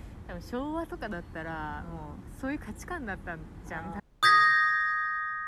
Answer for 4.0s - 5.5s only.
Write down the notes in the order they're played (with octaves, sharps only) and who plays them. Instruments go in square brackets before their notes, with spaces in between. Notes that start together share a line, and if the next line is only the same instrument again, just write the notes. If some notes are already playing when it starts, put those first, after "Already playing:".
[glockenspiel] D#6 G6 G#6 A#6 B6